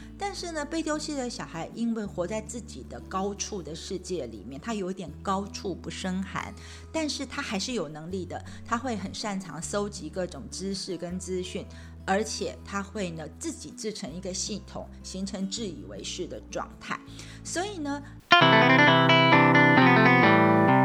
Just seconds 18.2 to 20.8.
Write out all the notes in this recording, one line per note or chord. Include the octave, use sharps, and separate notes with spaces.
F4
C3 E3 E4
A3
B3
C4
D4
C3 E3 E4
E4
C3 E3 D4
D4
C3 F3 B3 C4
A3
B3
A2 E3 G3
C3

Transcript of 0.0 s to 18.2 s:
但是呢，被丢弃的小孩，因为活在自己的高处的世界里面，他有点高处不胜寒，但是他还是有能力的，他会很擅长搜集各种知识跟资讯，而且他会呢自己制成一个系统，形成自以为是的状态，所以呢。